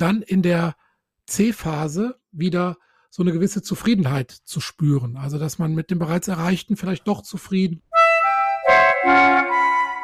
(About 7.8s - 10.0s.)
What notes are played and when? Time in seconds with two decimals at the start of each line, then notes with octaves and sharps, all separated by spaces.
7.94 E5 E6
8.23 G5
8.64 C5 C#5 E5 F#5
9.03 C#4 F4 F#5
9.48 B5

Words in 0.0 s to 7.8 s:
dann in der C-Phase wieder so eine gewisse Zufriedenheit zu spüren. Also dass man mit dem bereits Erreichten vielleicht doch zufrieden